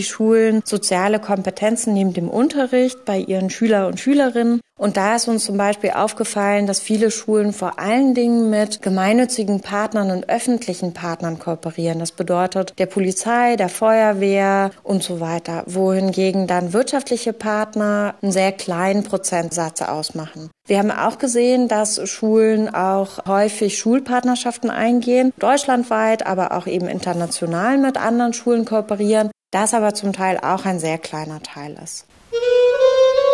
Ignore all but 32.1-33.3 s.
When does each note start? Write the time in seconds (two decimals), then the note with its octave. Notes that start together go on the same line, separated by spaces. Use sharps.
32.32 A#4
32.41 B4
32.73 C#5
32.79 C5
33.15 C#5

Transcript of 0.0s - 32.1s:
Schulen soziale Kompetenzen neben dem Unterricht bei ihren Schüler und Schülerinnen. Und da ist uns zum Beispiel aufgefallen, dass viele Schulen vor allen Dingen mit gemeinnützigen Partnern und öffentlichen Partnern kooperieren. Das bedeutet der Polizei, der Feuerwehr und so weiter. Wohingegen dann wirtschaftliche Partner einen sehr kleinen Prozentsatz ausmachen. Wir haben auch gesehen, dass Schulen auch häufig Schulpartnerschaften eingehen, deutschlandweit, aber auch eben international mit anderen Schulen kooperieren das aber zum Teil auch ein sehr kleiner Teil ist.